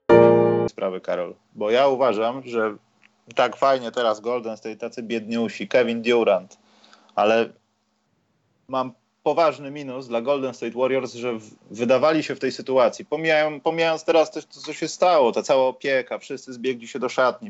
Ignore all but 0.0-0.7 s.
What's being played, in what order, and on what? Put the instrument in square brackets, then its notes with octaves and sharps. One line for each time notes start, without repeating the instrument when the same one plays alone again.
[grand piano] A#2 F3 G#3 A#4 D5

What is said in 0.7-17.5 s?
sprawy, Karol, bo ja uważam, że tak fajnie teraz Golden State, tacy biedniusi, Kevin Durant, ale mam poważny minus dla Golden State Warriors, że w, wydawali się w tej sytuacji. Pomijają, pomijając teraz też to, co się stało, ta cała opieka, wszyscy zbiegli się do szatni.